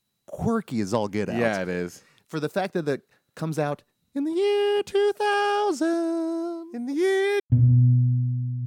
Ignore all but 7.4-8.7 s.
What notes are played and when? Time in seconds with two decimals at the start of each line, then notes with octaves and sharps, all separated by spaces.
7.52 B2